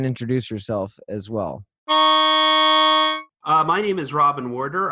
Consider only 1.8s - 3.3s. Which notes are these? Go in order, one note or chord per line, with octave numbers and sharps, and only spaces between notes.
D#4 C#6